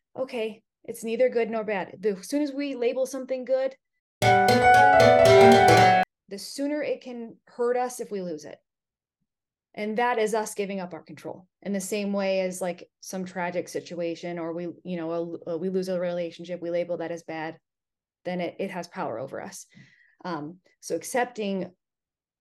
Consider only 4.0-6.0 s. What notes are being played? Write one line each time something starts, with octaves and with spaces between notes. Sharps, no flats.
G3 F#5
B3
F#5
C#4
E5
B3 D5
E5
G3
G5
A#3
G3
F#5
E3
F#3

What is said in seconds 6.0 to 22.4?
the sooner it can hurt us if we lose it and that is us giving up our control in the same way as like some tragic situation or we you know a, a, we lose a relationship we label that as bad then it, it has power over us um, so accepting